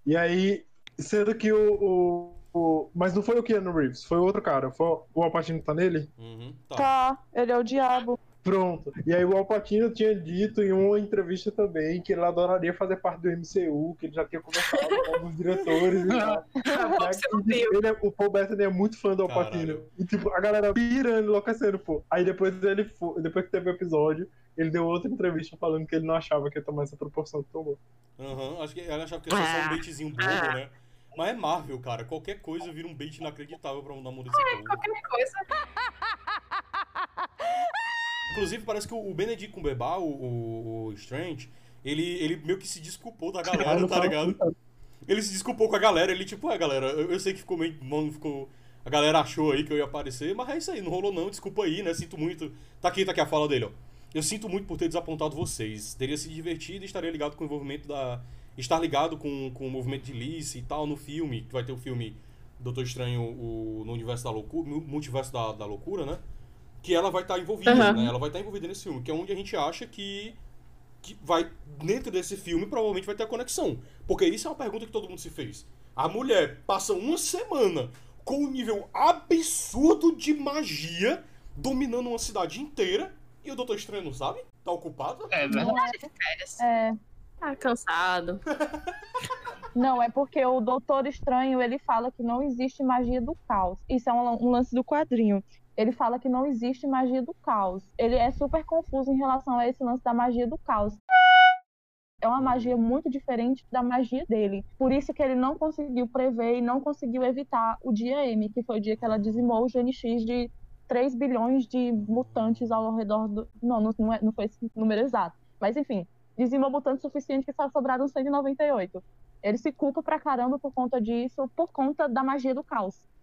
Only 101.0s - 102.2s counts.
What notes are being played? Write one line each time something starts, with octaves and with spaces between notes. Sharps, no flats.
F#5